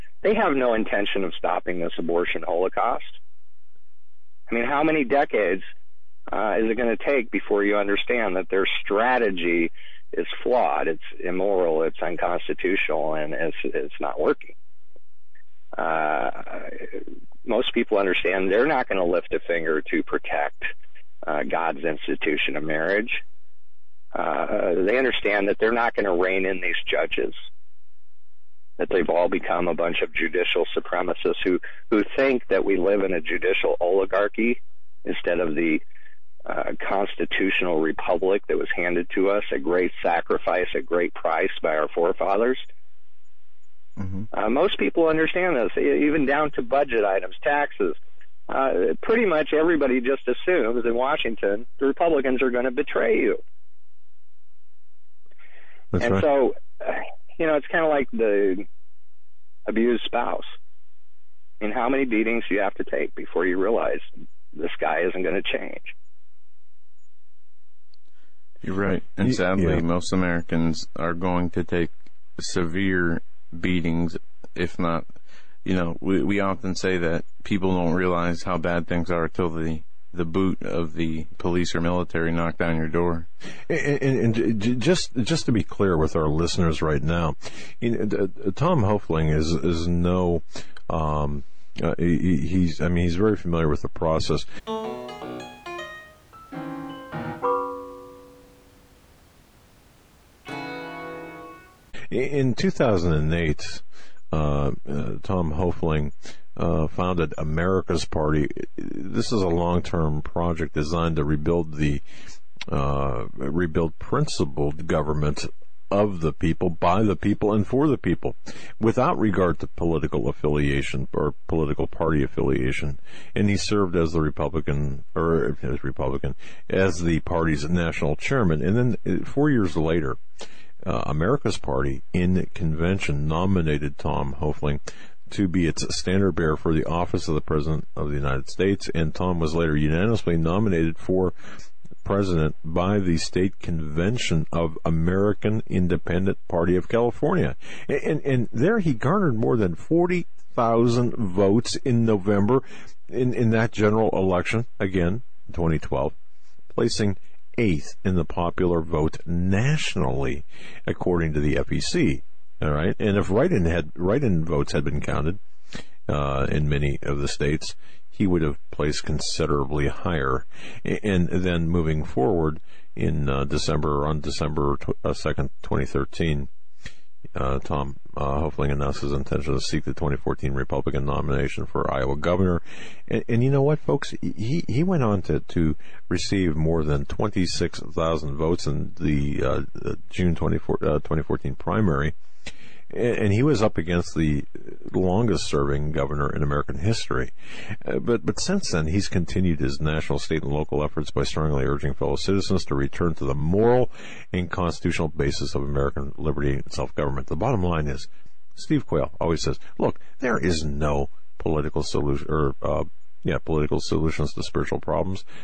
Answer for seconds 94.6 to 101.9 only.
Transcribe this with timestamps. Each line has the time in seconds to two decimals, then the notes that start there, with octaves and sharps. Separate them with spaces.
94.67 A3
94.84 B2
95.09 G#4
95.22 B1
95.40 G#5
95.66 F4
95.79 D#5
96.33 E6
96.52 D#3 E3 C4 C#4
96.89 C5 F#7
97.12 G1 D#2 A#2 E3 D#4 F6
97.42 C#4 F#4 B4 B5 C#6 D6
100.48 C#3 E3 D#4 F#4 A4 B4 F#5 G#5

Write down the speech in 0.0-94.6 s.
they have no intention of stopping this abortion holocaust? I mean, how many decades uh, is it going to take before you understand that their strategy is flawed, it's immoral, it's unconstitutional, and it's it's not working? Uh, most people understand they're not going to lift a finger to protect uh, God's institution of marriage. Uh, they understand that they're not going to rein in these judges. That they've all become a bunch of judicial supremacists who who think that we live in a judicial oligarchy instead of the uh, constitutional republic that was handed to us, a great sacrifice, a great price by our forefathers. Mhm. Uh, most people understand this, even down to budget items, taxes. Uh, pretty much everybody just assumes in Washington the Republicans are going to betray you. That's and right. so, uh, you know, it's kind of like the abused spouse. I mean, how many beatings do you have to take before you realize this guy isn't going to change? You're right. And sadly, yeah. most Americans are going to take severe beatings, if not, you know, we, we often say that people don't realize how bad things are till the, the boot of the police or military knock down your door. And, and, and just just to be clear with our listeners right now, you know, Tom Hoefling is is no. Um, uh, he, he's I mean he's very familiar with the process.